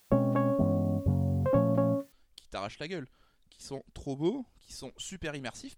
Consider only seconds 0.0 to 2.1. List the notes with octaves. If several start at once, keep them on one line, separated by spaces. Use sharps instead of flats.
B2 G#3 C4 C#4 C#5
C#4 C#5
G2 E3 G#3 B3
F#2 C#3 F#3 A#3
C5
A#2 F3 A3 C#4 C#5
C#4 C#5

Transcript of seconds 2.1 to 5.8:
qui t'arrachent la gueule, qui sont trop beaux, qui sont super immersifs.